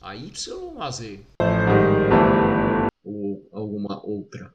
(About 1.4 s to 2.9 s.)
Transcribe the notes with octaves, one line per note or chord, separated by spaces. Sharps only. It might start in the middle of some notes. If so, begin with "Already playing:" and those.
Already playing: A1 A2 F3 A3 C5
G#2 D#3 G3
G1 G2 E3 A3